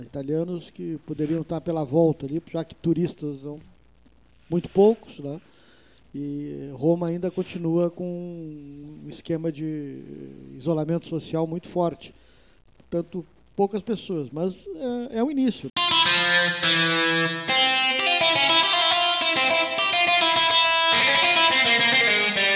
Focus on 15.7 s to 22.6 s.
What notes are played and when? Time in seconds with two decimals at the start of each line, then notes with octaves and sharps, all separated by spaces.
15.77 F4
15.91 E4
16.06 F3
16.63 E3
17.49 C4
17.99 G4
18.06 F4
18.21 E4
18.36 C#4
18.50 E4
18.64 G4
18.73 F4
18.82 E4
18.91 F4
19.21 E4
19.36 C4
19.50 E4
19.78 G4
19.93 F4
20.08 F4
20.21 E4
20.36 E4
20.51 E4
20.93 A#3
21.00 C4
21.08 C#4
21.15 E4
21.23 F4
21.37 E4
21.52 C4
21.66 A#3
21.80 A#3
21.93 C4
22.01 A#3
22.08 G#3
22.37 G3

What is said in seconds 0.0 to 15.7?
italianos que poderiam estar pela volta ali, já que turistas são muito poucos. Né? E Roma ainda continua com um esquema de isolamento social muito forte. Portanto, poucas pessoas, mas é, é o início.